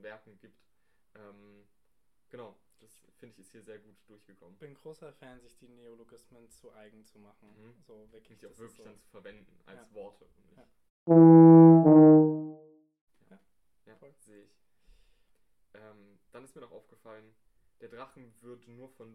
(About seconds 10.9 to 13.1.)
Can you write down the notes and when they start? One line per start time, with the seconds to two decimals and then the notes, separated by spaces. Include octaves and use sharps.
11.09 E3
11.85 D#3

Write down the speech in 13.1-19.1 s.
ja. ja. ja sehe ich. Ähm, dann ist mir noch aufgefallen, der Drachen wird nur von